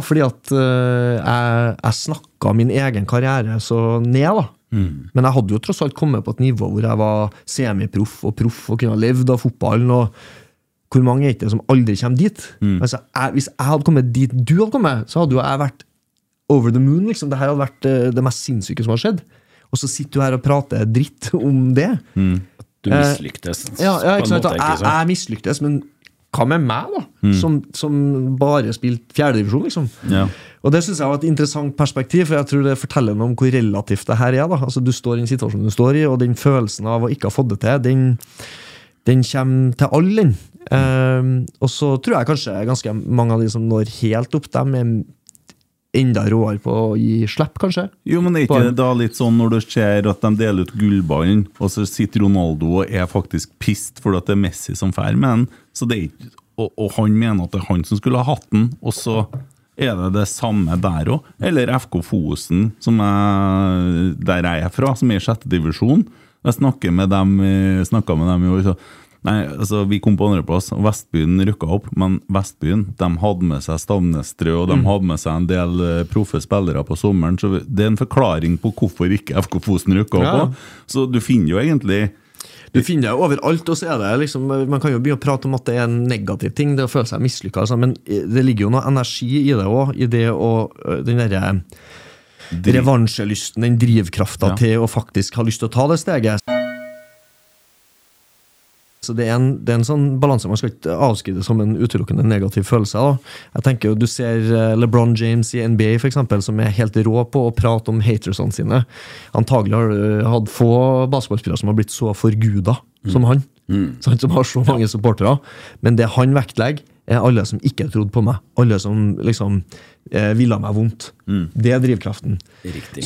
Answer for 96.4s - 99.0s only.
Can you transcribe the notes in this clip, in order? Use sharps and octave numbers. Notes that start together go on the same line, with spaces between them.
B2 D#5 F#6 A#6 C#7